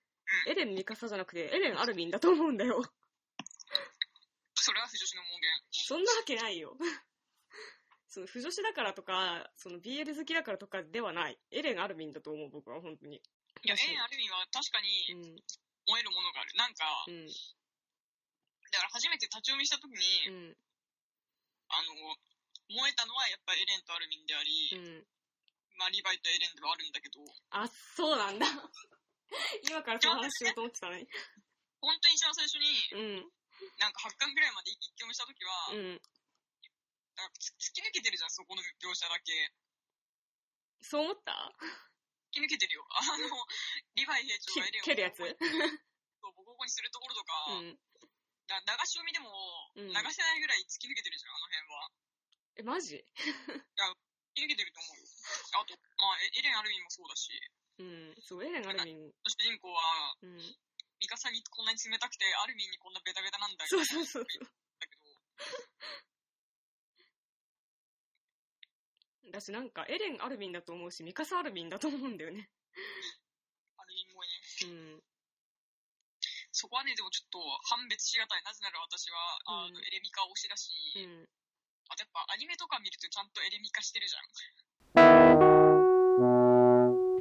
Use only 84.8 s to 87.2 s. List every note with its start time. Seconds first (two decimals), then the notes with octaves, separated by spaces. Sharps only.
84.97 D#3 B3 E4 E5
85.41 F#4
86.19 B2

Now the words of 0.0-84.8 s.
エレンミカサじゃなくて、エレンアルミンだと思うんだよ。それは不女子の門限。そんなわけないよ。その、不女子だからとか、その BL 好きだからとかではない。エレンアルミンだと思う、僕は、本当に。いや、エン・アルミンは確かうにん、燃えるものがある。なんか、うん、だから初めて立ち読みしたときに、うん、あの、燃えたのはやっぱエレンとアルミンであり、うん。まあリヴァイとエレンではあるんだけど、あ、そうなんだ。今からその話しようと思ってたのに。本当に一番最初に、うん、なんか8巻ぐらいまで一気読みしたときは、うん。突き抜けてるじゃん、そこの描写だけ。そう思った？突き抜けてるよ。あの、リヴァイ兵長がエレンを蹴るやつそうボコボコにするところとか、うん。だ流し読みでもうん流せないぐらい突き抜けてるじゃん、あの辺は。え、マジ？突き抜けてると思うよ。あと、まあ、エエレン・アルミンもそうだし、うん。そう、エレンアルミン。主人公は、うん。ミカサにこんなに冷たくて、アルミンにこんなベタベタなんだそうそうそうそう。だけど、だし、なんか、エレン・アルミンだと思うし、ミカサ・アルミンだと思うんだよね。アルミンもね、うん。そこはね、でもちょっと判別しがたい。なぜなら私は、あの、うんエレミカ推しだし、うん。あとやっぱアニメとか見るとちゃんとエレミカしてるじゃん。